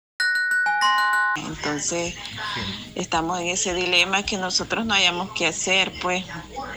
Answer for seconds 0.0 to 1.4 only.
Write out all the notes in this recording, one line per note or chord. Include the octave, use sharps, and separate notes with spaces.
F#6 A#6
F#6
F#6
G#5
C6 A#6
F#6
F#6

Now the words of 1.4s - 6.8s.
entonces estamos en ese dilema que nosotros no hayamos que hacer, pues.